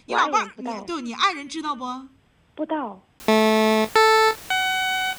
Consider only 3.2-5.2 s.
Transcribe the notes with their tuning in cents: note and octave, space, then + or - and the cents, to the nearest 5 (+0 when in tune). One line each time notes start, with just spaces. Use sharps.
A3 -15
A4 +0
F#5 +25